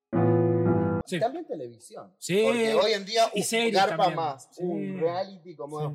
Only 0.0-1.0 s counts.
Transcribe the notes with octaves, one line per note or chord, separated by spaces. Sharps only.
A2 E3 B3 F4
G2 E3 B3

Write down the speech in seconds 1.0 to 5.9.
Sí. También televisión. Sí. Porque hoy en día Y uh, más Sí. un reality como Sí.